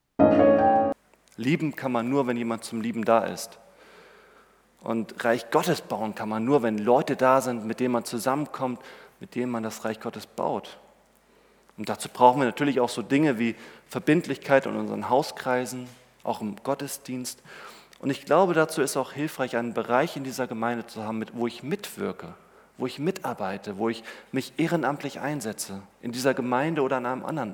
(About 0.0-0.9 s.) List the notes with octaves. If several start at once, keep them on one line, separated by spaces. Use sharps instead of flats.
G2 E3 A3 C#4 D#5
C#5
G5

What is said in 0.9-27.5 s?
Lieben kann man nur, wenn jemand zum Lieben da ist. Und Reich Gottes bauen kann man nur, wenn Leute da sind, mit denen man zusammenkommt, mit denen man das Reich Gottes baut. Und dazu brauchen wir natürlich auch so Dinge wie Verbindlichkeit in unseren Hauskreisen, auch im Gottesdienst. Und ich glaube, dazu ist auch hilfreich, einen Bereich in dieser Gemeinde zu haben, wo ich mitwirke, wo ich mitarbeite, wo ich mich ehrenamtlich einsetze, in dieser Gemeinde oder an einem anderen